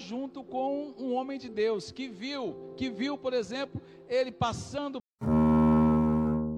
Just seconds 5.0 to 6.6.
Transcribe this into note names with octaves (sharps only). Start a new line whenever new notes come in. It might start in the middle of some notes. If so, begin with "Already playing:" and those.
D#2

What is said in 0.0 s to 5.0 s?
junto com um homem de Deus, que viu, que viu, por exemplo, ele passando